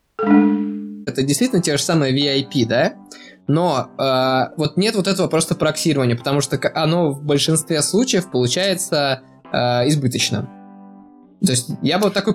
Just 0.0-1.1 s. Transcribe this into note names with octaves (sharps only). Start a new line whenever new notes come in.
G#3 A3 D4 A4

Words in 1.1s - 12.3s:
Это действительно те же самые VIP, да? Но э, вот нет вот этого просто проксирования, потому что оно в большинстве случаев получается э, избыточно. То есть я бы вот такой...